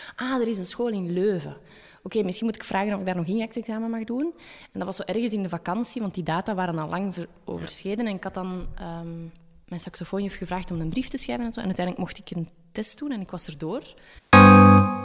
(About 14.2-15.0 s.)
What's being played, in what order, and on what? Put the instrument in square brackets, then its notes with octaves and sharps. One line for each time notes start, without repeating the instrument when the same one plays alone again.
[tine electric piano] G2 B3 C5 G#5 C#6 D#6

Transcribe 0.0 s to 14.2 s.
Ah, er is een school in Leuven. Oké, misschien moet ik vragen of ik daar nog injectexamen mag doen. En dat was zo ergens in de vakantie, want die data waren al lang ver- overschreden. En ik had dan ehm, mijn saxofoonjuf gevraagd om een brief te schrijven en zo. En uiteindelijk mocht ik een test doen en ik was erdoor.